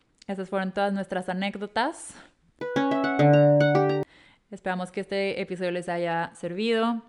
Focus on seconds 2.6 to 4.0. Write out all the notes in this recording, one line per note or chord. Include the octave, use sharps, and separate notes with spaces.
B4
C#4
E5
F#5
D3
A#5
F#5
G4
A#5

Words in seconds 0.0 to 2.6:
esas fueron todas nuestras anécdotas.